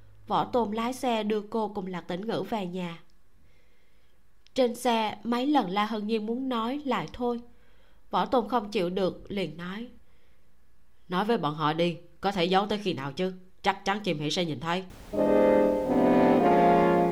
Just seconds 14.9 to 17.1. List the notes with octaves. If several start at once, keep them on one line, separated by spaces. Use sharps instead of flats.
E2 G2 G#3 D4 C5 D#5
A2 C3 F3 B3 C4 D4
F3 G#3 A#3 C#4 F4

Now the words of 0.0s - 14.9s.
Võ tôm lái xe đưa cô cùng lạc tĩnh ngữ về nhà trên xe, mấy lần la hân nhiên muốn nói lại thôi. Võ tôn không chịu được, liền nói. Nói với bọn họ đi, có thể giấu tới khi nào chứ? Chắc chắn chim hỉ sẽ nhìn thấy.